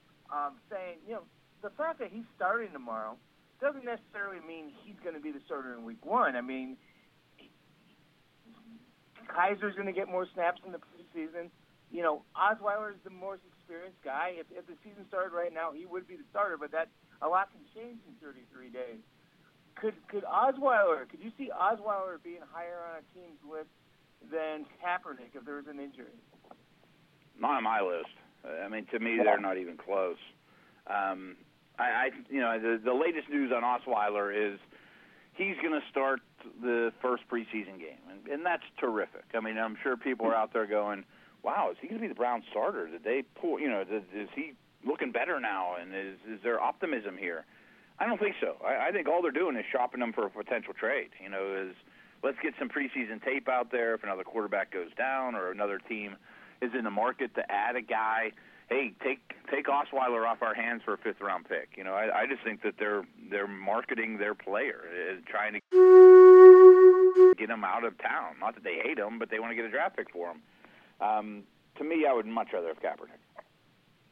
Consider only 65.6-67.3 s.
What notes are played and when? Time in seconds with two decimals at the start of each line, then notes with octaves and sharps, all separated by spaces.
65.73 F#4
67.16 F#4